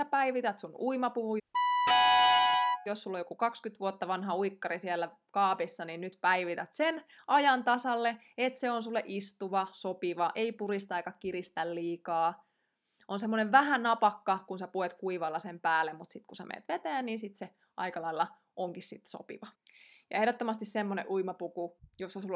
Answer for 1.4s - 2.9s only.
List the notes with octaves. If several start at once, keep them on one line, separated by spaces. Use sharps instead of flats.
B5
F#5 G#5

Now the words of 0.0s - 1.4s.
päivität sun uimapuvun,